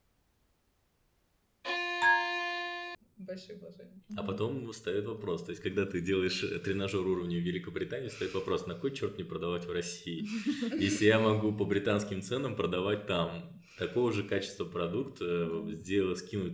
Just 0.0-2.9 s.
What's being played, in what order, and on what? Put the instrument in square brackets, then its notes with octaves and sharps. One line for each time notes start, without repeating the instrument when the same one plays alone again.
[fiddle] F4
[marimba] A#5 G#6